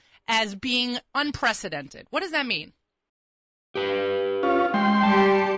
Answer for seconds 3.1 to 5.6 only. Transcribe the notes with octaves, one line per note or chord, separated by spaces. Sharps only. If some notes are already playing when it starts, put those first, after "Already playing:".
G4 B4
C#4 F4
G#3 G5 C6
G3 G4 A5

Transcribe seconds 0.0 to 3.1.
as being unprecedented. What does that mean?